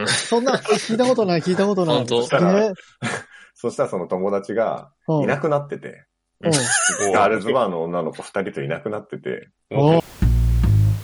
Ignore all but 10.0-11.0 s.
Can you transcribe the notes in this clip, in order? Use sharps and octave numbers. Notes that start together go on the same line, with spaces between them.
A#1
G#1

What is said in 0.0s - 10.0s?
んそんな、聞いたことない、聞いたことない。本当すげえ。そしたらその友達がうんいなくなってて、うん。ガールズバーの女の子二人といなくなってて、